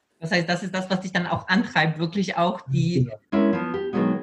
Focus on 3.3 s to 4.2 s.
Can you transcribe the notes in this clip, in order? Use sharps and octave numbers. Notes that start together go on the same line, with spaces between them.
G#3 B3 C#4 E4 A#4
F3 B3
G4
B2 D#3 F3 F#3 G#3 B3